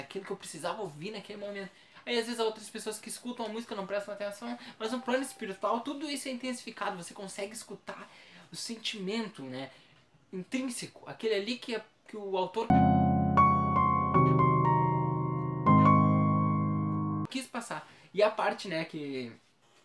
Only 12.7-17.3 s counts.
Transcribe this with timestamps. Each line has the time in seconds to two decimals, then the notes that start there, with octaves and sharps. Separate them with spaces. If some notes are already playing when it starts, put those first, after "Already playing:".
Already playing: F2 C#3 G#3 C4 F#5
13.37 C#6
13.76 C6
14.14 C3 D#3 F#3 C4 C#6
14.39 C6
14.65 A#5
15.66 G#2 D#3 G#3 C4 C6
15.85 C#6